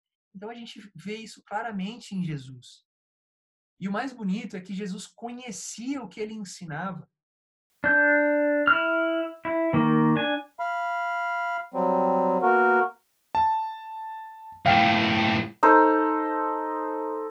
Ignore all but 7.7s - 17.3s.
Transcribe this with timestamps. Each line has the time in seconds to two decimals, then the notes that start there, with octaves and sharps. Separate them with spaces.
7.84 D4 G6
8.67 E4 F6
9.45 E4
9.73 D#3 A#3
10.16 D4 G#5
10.60 F5 B5
11.74 F#3 G3 C4
12.42 A#3 B3 F#4 A#4
13.35 A5
14.66 C#2 A2 F5 G5
15.63 D#4 A4 C5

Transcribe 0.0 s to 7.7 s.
Então a gente vê isso claramente em Jesus. E o mais bonito é que Jesus conhecia o que ele ensinava.